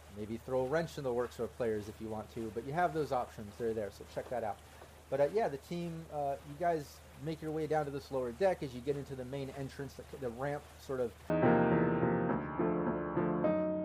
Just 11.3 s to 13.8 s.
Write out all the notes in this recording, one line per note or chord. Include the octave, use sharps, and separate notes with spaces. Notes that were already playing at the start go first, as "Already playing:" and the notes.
Already playing: E2 D#4
C3 F3 A#3
E2
C3 F3 A#3
D2
D3 F3 A3
D2
D3 F3 A3
F#2 D#4